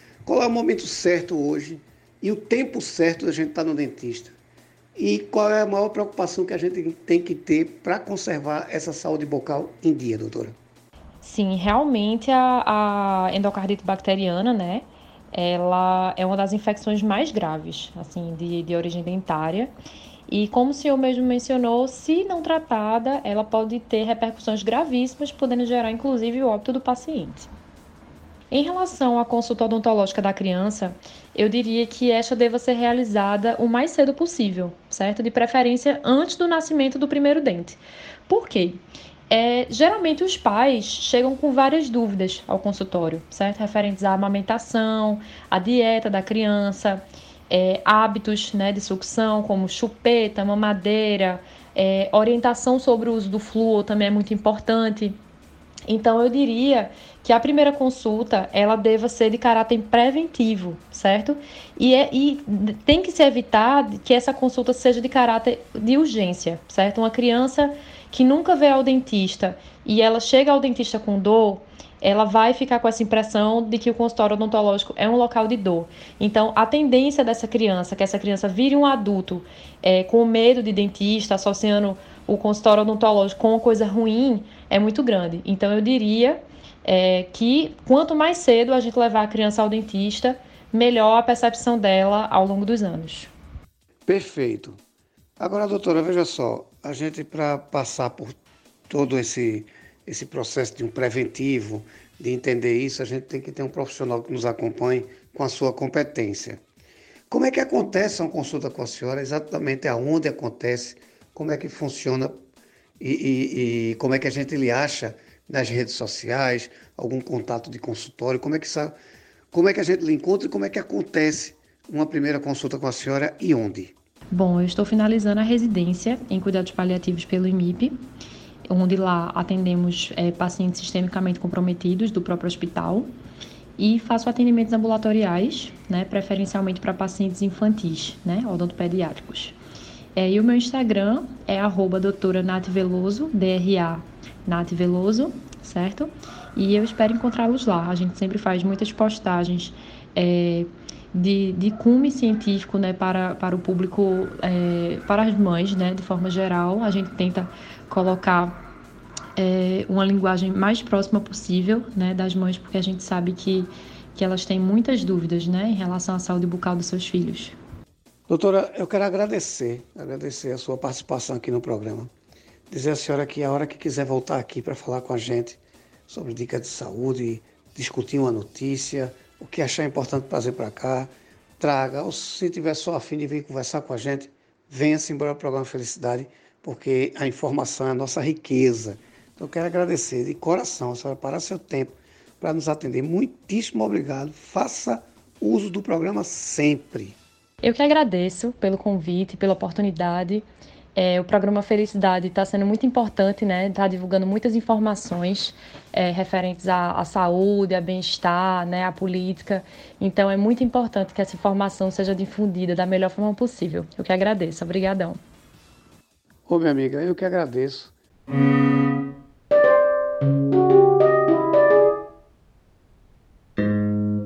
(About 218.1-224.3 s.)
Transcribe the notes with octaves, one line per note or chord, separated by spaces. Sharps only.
C#3 B3
D5
C5
C#3
F#4
G4
D#5
E4
D5
G#4
G#2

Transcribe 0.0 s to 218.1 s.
qual é o momento certo hoje e o tempo certo da gente estar no dentista? E qual é a maior preocupação que a gente tem que ter para conservar essa saúde bucal em dia, doutora? Sim, realmente a, a endocardite bacteriana, né? Ela é uma das infecções mais graves, assim, de, de origem dentária. E como o senhor mesmo mencionou, se não tratada, ela pode ter repercussões gravíssimas, podendo gerar inclusive o óbito do paciente. Em relação à consulta odontológica da criança, eu diria que esta deva ser realizada o mais cedo possível, certo? De preferência antes do nascimento do primeiro dente. Por quê? É, geralmente os pais chegam com várias dúvidas ao consultório, certo? Referentes à amamentação, à dieta da criança, é, hábitos né, de sucção, como chupeta, mamadeira, é, orientação sobre o uso do flúor também é muito importante. Então eu diria que a primeira consulta ela deva ser de caráter preventivo, certo? E, é, e tem que se evitar que essa consulta seja de caráter de urgência, certo? Uma criança que nunca vê ao dentista e ela chega ao dentista com dor, ela vai ficar com essa impressão de que o consultório odontológico é um local de dor. Então, a tendência dessa criança, que essa criança vire um adulto é, com medo de dentista, associando o consultório odontológico com uma coisa ruim, é muito grande. Então, eu diria é, que quanto mais cedo a gente levar a criança ao dentista, melhor a percepção dela ao longo dos anos. Perfeito. Agora, doutora, veja só, a gente para passar por todo esse esse processo de um preventivo, de entender isso, a gente tem que ter um profissional que nos acompanhe com a sua competência. Como é que acontece uma consulta com a senhora? Exatamente aonde acontece? Como é que funciona? E, e, e como é que a gente lhe acha nas redes sociais, algum contato de consultório, como é que, como é que a gente lhe encontra e como é que acontece uma primeira consulta com a senhora e onde? Bom, eu estou finalizando a residência em cuidados paliativos pelo IMIP, onde lá atendemos é, pacientes sistemicamente comprometidos do próprio hospital e faço atendimentos ambulatoriais, né, preferencialmente para pacientes infantis, né, odontopediátricos. É, e o meu Instagram é arroba doutora Nath Veloso, D-R-A Nath Veloso, certo? E eu espero encontrá-los lá. A gente sempre faz muitas postagens é, de, de cume científico né, para, para o público, é, para as mães, né, de forma geral. A gente tenta colocar é, uma linguagem mais próxima possível né, das mães, porque a gente sabe que, que elas têm muitas dúvidas né, em relação à saúde bucal dos seus filhos. Doutora, eu quero agradecer, agradecer a sua participação aqui no programa dizer à senhora que a hora que quiser voltar aqui para falar com a gente sobre dicas de saúde, discutir uma notícia, o que achar importante trazer para cá, traga. Ou se tiver só a fim de vir conversar com a gente, venha-se embora ao programa Felicidade, porque a informação é a nossa riqueza. Então eu quero agradecer de coração a senhora parar seu tempo para nos atender. Muitíssimo obrigado. Faça uso do programa sempre. Eu que agradeço pelo convite, pela oportunidade. É, o programa Felicidade está sendo muito importante, né? Está divulgando muitas informações é, referentes à, à, saúde, a bem-estar, né? À política. Então é muito importante que essa informação seja difundida da melhor forma possível. Eu que agradeço. Obrigadão. Ô, minha amiga, eu que agradeço.